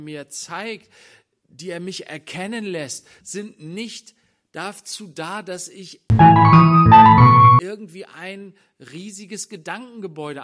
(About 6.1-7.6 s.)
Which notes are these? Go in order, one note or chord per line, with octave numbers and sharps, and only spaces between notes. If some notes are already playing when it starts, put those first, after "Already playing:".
Already playing: A2
E3 G#5
B5
C#6
E3 D#6
A2
A5
B5
B2 C#6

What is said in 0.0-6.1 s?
mir zeigt, die er mich erkennen lässt, sind nicht dazu da, dass ich